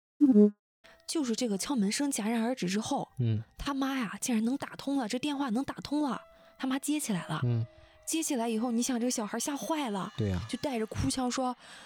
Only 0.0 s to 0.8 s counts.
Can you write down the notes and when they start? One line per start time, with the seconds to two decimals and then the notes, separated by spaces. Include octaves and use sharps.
0.21 D4
0.27 C4
0.33 G#3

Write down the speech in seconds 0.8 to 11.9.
就是这个敲门声戛然而止之后，嗯，他妈呀竟然能打通了，这电话能打通了，他妈接起来了，嗯，接起来以后，你想这个小孩吓坏了，对呀，就带着哭腔说